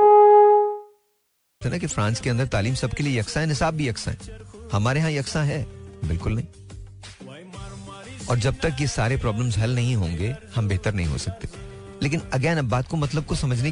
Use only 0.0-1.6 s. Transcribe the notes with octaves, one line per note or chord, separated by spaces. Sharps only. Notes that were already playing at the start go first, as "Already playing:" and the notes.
Already playing: G#4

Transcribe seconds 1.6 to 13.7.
थे ना कि फ्रांस के अंदर तालीम सबके लिए यकसा है, निसाब भी यकसा है। हमारे यहाँ यकसा है, बिल्कुल नहीं। और जब तक ये सारे प्रॉब्लम्स हल नहीं होंगे, हम बेहतर नहीं हो सकते। लेकिन अगेन अब बात को मतलब को समझने